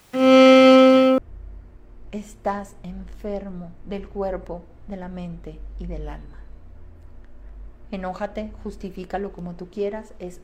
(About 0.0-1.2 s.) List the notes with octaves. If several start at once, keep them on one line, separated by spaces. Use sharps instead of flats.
C4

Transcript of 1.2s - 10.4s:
Estás enfermo del cuerpo, de la mente y del alma. Enójate, justifícalo como tú quieras, es